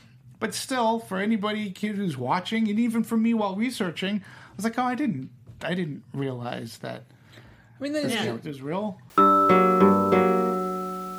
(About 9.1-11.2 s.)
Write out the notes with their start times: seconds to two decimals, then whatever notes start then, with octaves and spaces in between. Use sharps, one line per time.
9.18 G2 E6
9.49 F#3 A#3
9.80 G2
10.12 F#3 A#3